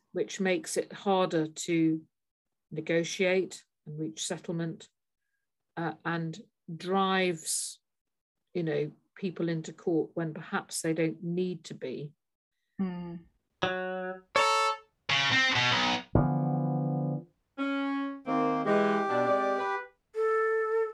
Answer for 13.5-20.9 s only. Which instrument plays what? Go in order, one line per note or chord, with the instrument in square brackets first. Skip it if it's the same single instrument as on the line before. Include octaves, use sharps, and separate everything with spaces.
[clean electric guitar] F#3
[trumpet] A4 [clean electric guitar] C#5 A#5
[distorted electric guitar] C#3
C4
B2
B1
[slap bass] D3 E3 F3 B3
[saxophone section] C#4
[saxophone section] D#2 D#3 C4 [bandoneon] A#3
[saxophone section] E3 G#3 [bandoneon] G4
[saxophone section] B2 D4
C3 G#3 D5
B4
[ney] A4